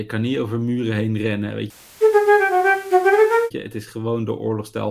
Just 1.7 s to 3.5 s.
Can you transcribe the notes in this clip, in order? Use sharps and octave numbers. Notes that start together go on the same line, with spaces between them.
A4
G#4
G#4
G4
F#4
G4
F#4
G4
G#4
A4
A#4